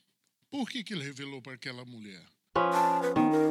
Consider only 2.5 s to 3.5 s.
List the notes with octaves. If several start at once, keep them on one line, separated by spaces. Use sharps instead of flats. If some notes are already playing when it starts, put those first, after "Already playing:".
F3 C#4 B4
A5
B4
D#3 B3
A#4